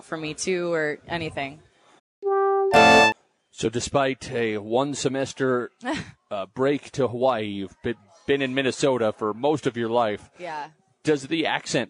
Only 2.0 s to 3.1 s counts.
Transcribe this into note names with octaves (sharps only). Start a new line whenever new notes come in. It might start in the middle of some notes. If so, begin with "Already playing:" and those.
G4
F2 A2 G3 A3 D5 F5 F#5 A5